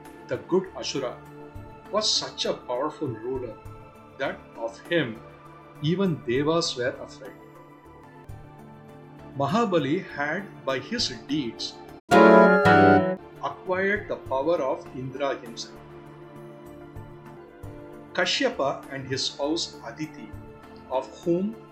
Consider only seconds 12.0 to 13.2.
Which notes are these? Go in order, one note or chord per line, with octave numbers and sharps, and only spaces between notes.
F#3 A3 C#4 E4 F4 G#4 D5 F6
G2 E3 F#3 E4 F#5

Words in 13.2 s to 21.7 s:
acquired the power of Indra himself. Kashyapa and his spouse Aditi, of whom